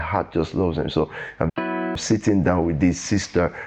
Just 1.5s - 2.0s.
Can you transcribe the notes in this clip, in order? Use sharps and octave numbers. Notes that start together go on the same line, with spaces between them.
F#3 B3 E4 B4